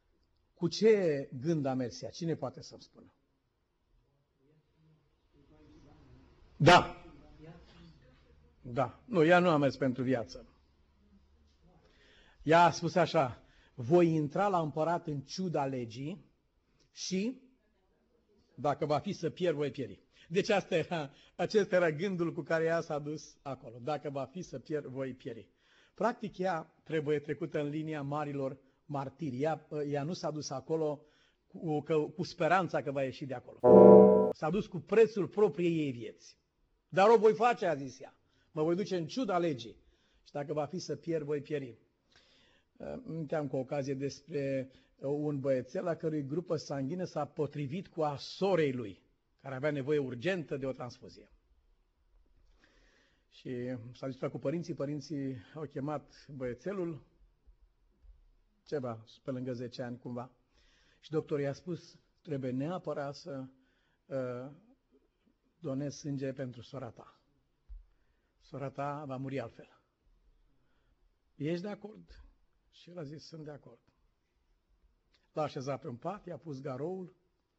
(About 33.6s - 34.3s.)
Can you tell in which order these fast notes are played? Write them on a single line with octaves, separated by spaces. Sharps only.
B2 F2 G3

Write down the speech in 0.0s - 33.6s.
cu ce gând a mers ea? Cine poate să-mi spună? Da. Da. Nu, ea nu a mers pentru viață. Ea a spus așa, voi intra la împărat în ciuda legii și, dacă va fi să pierd, voi pieri. Deci asta era, acesta era gândul cu care ea s-a dus acolo. Dacă va fi să pierd, voi pieri. Practic ea trebuie trecută în linia marilor martiri. Ea, ea nu s-a dus acolo cu, că, cu speranța că va ieși de acolo.